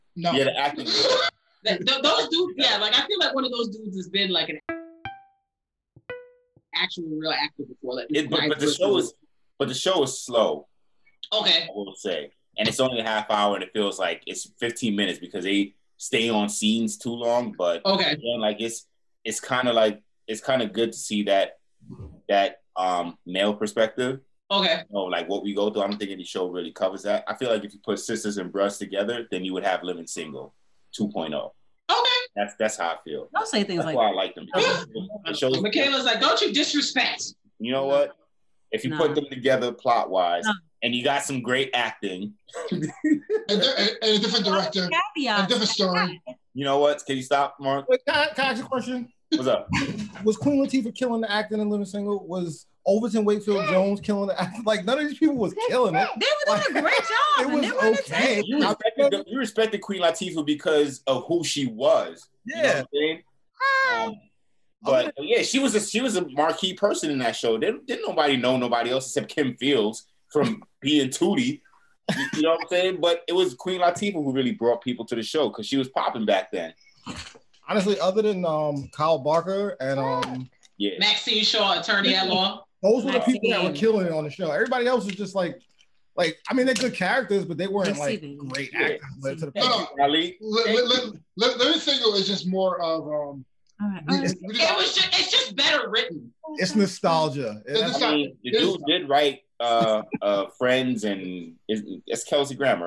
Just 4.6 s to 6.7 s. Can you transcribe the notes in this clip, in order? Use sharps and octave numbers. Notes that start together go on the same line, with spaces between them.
E4
G5
B4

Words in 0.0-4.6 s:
No. yeah, the acting. Those dudes, yeah, like I feel like one of those dudes has been like an